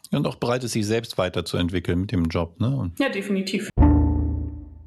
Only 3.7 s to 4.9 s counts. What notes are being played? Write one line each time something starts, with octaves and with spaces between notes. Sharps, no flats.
A1 D#2 D4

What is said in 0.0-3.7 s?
Und auch bereit ist, sich selbst weiterzuentwickeln mit dem Job. Ne? Und ja, definitiv.